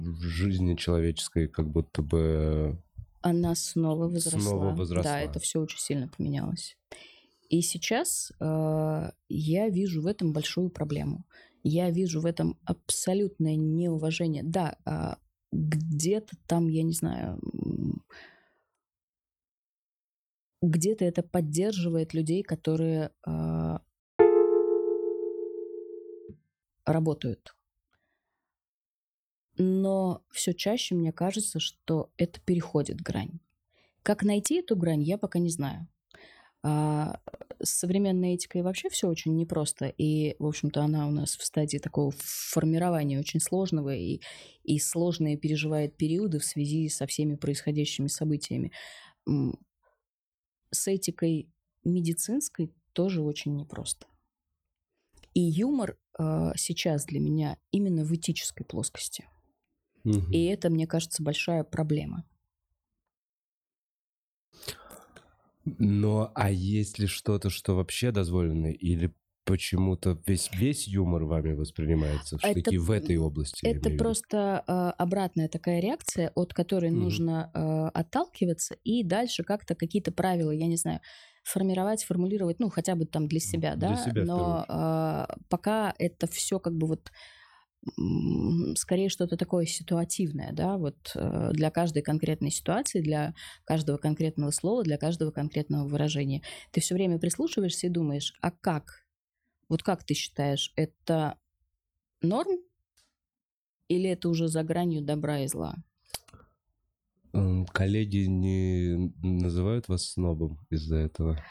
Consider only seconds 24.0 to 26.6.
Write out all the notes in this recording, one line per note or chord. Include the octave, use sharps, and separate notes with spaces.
F4 G#4 A4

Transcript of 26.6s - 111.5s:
работают. Но все чаще мне кажется, что это переходит грань. Как найти эту грань, я пока не знаю. А с современной этикой вообще все очень непросто, и, в общем-то, она у нас в стадии такого формирования очень сложного, и, и сложные переживает периоды в связи со всеми происходящими событиями. С этикой медицинской тоже очень непросто. И юмор э, сейчас для меня именно в этической плоскости. Угу. И это, мне кажется, большая проблема. Но а есть ли что-то, что вообще дозволено, или почему-то весь, весь юмор вами воспринимается все-таки в этой области? Это просто э, обратная такая реакция, от которой mm нужно э, отталкиваться, и дальше как-то какие-то правила, я не знаю, формировать, формулировать, ну, хотя бы там для себя, для да, себя, но э, пока это все как бы вот скорее что-то такое ситуативное, да, вот э, для каждой конкретной ситуации, для каждого конкретного слова, для каждого конкретного выражения. Ты все время прислушиваешься и думаешь, а как? Вот как ты считаешь, это норм или это уже за гранью добра и зла? Коллеги не называют вас снобом из-за этого?